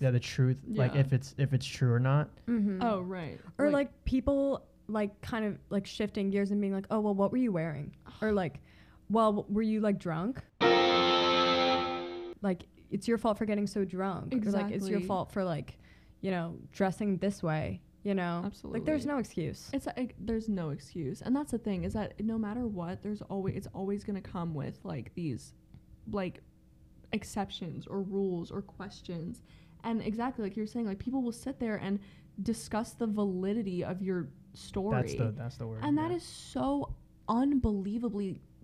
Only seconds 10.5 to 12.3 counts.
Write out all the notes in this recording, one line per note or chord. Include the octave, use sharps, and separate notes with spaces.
C4 F4 A4 A#4